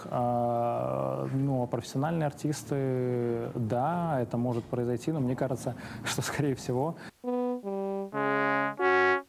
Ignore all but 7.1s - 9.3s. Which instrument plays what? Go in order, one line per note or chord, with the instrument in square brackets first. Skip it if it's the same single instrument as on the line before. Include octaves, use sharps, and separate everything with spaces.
[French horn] B3
G3
[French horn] C#3 [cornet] G#3
[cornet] C#4 [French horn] F#4